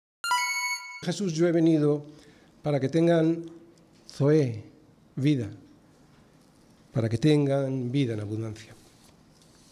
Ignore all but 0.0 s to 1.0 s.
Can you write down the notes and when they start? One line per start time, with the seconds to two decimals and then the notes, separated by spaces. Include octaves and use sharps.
0.24 F6
0.31 B5
0.38 C#7